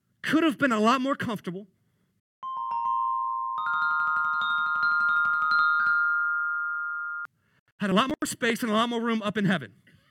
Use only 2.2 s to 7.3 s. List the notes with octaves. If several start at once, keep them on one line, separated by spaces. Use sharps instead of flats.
C6
A#5
A#5
C6
D#6
F6
D#6
F6
D#6
F6
D#6
F6
D#6
F6
D#6
F6
D#6
F6
D#6
F6
D#6
F6
D#6
F6
D#6
F6
D#6
F6
D#6
G6
F6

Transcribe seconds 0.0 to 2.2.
could have been a lot more comfortable